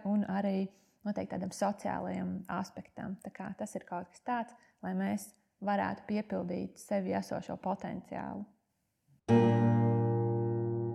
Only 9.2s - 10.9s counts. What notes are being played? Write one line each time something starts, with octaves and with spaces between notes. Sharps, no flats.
G2 A#2 A#3